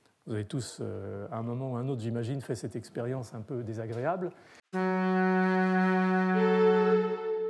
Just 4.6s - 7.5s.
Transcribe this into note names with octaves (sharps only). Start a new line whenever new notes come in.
F#3
A4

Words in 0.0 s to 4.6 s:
Vous avez tous, euh, à un moment ou à un autre, j'imagine, fait cette expérience un peu désagréable.